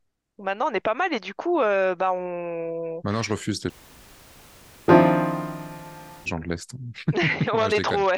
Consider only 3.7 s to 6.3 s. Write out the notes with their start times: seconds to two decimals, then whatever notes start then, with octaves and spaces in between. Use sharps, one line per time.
4.88 D#3 F3 C4 D4 E4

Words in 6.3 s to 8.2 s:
gens de l'Est. on en est déconne, trop, ouais.